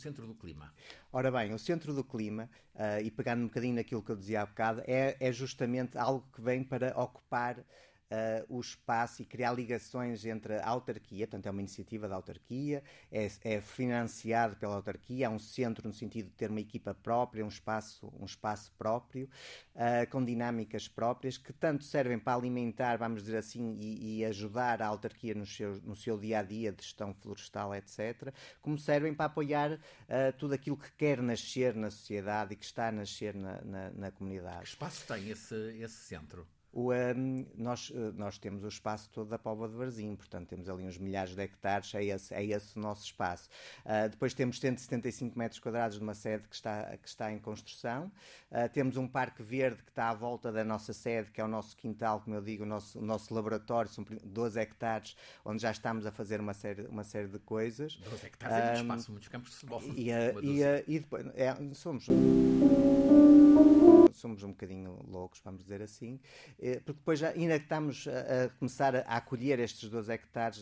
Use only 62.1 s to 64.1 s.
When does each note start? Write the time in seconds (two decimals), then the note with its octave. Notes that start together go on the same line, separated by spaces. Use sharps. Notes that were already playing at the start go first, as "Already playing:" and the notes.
Already playing: C3 E3 G3 C4 G4
62.61 C#4
63.08 D4
63.56 D#4
63.81 F4
63.88 E4